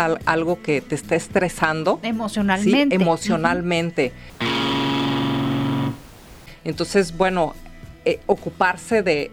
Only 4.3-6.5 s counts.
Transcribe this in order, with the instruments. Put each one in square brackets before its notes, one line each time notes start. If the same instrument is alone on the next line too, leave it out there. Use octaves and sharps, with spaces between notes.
[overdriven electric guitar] A#2 C#3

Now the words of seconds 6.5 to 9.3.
Entonces, bueno, eh, ocuparse de